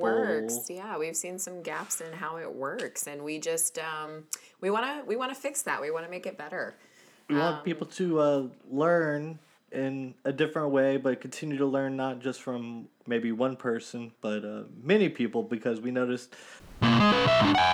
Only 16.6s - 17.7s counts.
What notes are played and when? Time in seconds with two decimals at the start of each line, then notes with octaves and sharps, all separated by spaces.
16.82 B2 A#3
17.00 G#3
17.12 C#4 B4
17.25 B1 E5
17.41 G#2 D4
17.55 F#5 G#5